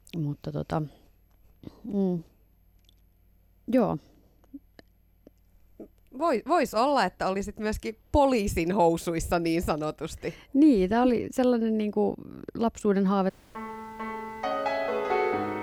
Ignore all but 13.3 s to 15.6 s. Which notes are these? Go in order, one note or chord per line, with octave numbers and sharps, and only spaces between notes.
A3
A3
C#4 D#5 F#5
E5 G#5
A3 G#4 B4
G#4
F#4 A4
G#2 D#4 F#4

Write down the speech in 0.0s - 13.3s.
mutta tota, mm, joo, voi, Voisi olla, että olisit myöskin poliisin housuissa niin sanotusti. Niin, tämä oli sellainen niin kuin lapsuuden haave.